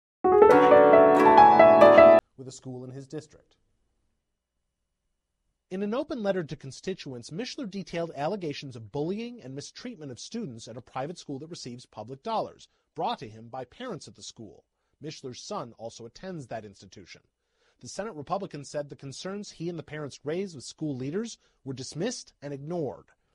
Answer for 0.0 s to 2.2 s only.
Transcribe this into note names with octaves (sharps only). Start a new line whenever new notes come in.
F#4
G#4
A4
D3 F#3 C#4 B4
D5
E5
D3 F#3 A3 E4
A5
G#5
E5
B2 A3 E4 G#4 D5
E5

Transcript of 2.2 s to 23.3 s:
with a school in his district. In an open letter to constituents, Mishler detailed allegations of bullying and mistreatment of students at a private school that receives public dollars, brought to him by parents at the school. Mishler's son also attends that institution. The Senate Republican said the concerns he and the parents raised with school leaders were dismissed and ignored.